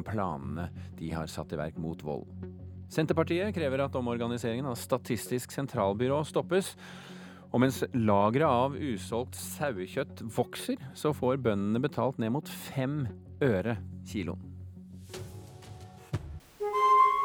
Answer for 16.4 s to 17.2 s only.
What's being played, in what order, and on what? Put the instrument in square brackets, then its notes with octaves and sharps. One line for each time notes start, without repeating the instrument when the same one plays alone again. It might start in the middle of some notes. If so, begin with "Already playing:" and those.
[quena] G#4
C6
C#6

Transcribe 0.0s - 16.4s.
om planene de har satt i verk mot vold. Senterpartiet krever at omorganiseringen av Statistisk sentralbyrå stoppes. Og mens lageret av usolgt sauekjøtt vokser, så får bøndene betalt ned mot fem øre kiloen.